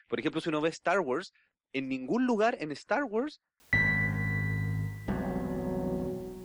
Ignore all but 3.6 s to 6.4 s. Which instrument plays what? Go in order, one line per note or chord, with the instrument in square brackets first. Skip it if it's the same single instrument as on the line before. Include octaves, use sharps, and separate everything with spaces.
[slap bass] G#1 F#2 [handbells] B6
[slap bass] E1 C2 G2 [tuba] F#3